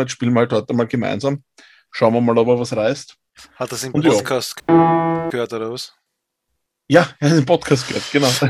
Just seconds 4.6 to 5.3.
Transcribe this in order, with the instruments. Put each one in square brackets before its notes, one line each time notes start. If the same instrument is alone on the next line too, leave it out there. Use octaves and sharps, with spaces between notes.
[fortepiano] E3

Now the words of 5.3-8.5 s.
gehört oder was? Ja, er hat den Podcast gehört, genau.